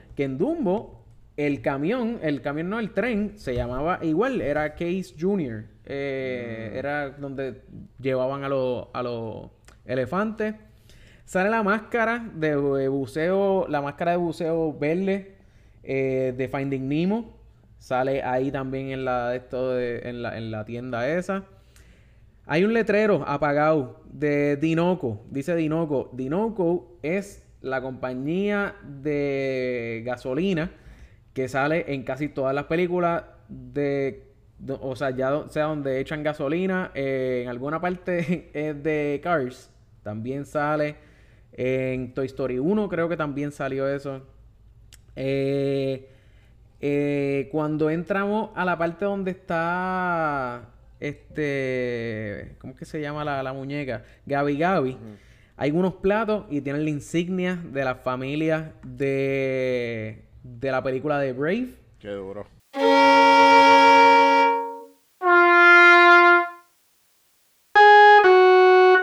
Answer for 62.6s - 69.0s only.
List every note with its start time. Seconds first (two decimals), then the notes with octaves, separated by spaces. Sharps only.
62.78 C#4 A#4
65.24 F4
67.75 G#4
68.24 F#4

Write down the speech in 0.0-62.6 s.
que en Dumbo el camión, el camión no, el tren, se llamaba igual, era Case Junior. Eh, Era donde llevaban a los a los elefantes. Sale la máscara de, buceo, la máscara de buceo verde eh, de Finding Nemo. Sale ahí también en la, esto de- en la, en la tienda esa. Hay un letrero apagado de Dinoco. Dice Dinoco. Dinoco es la compañía de gasolina que sale en casi todas las películas de... o sea, ya sea donde echan gasolina. eh, en alguna parte eh, de Cars también sale. En Toy Story 1 creo que también salió eso. Eh, cuando entramos a la parte donde está este ¿cómo es que se llama la, la muñeca? Gabi Gabi. Hay unos platos y tienen la insignia de la familia de de la película de Brave. Qué duro.